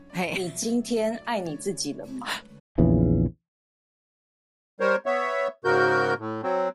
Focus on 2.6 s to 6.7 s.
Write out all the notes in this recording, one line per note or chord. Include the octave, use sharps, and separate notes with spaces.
A#1 E2 C#3 E3
G3 A#4 C5 C#5
B3 C#5 E5
G#2 C#3 F#4 A#4 G6
A2
F#3 C4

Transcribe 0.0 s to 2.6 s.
嘿，你今天爱你自己了吗？